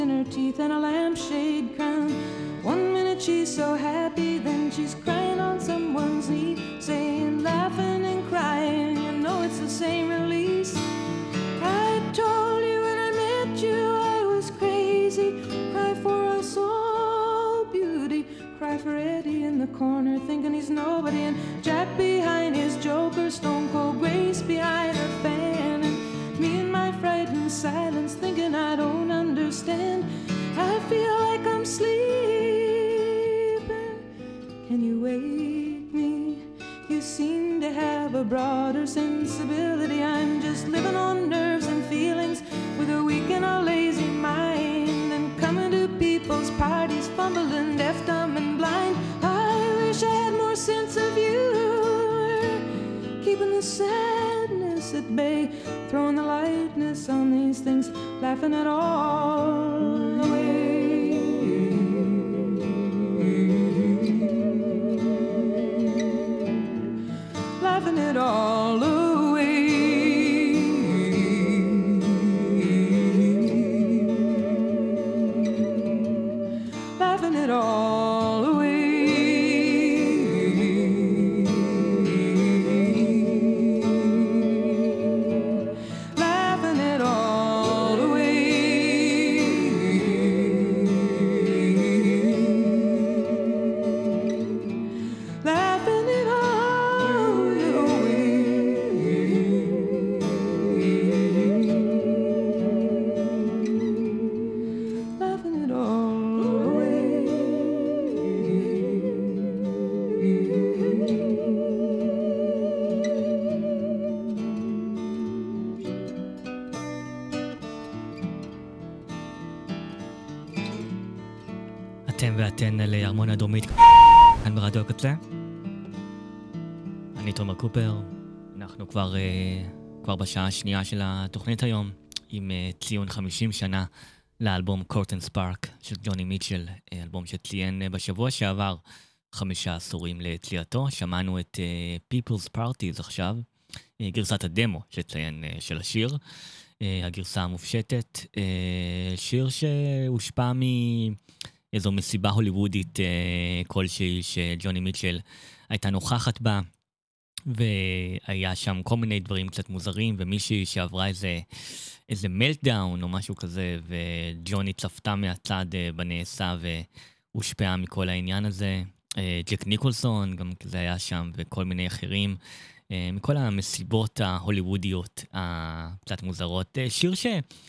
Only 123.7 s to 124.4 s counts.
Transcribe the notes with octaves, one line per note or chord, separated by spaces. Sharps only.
A#5